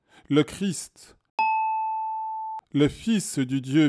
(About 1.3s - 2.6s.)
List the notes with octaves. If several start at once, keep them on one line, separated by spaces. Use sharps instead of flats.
A5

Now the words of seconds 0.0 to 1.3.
le Christ,